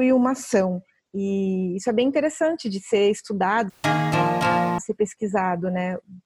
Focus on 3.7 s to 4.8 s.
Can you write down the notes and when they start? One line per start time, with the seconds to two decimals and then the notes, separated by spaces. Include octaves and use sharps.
3.84 D#3 A#3 G#4
4.12 A#2 F3 A#3
4.41 A#2 F3 A#3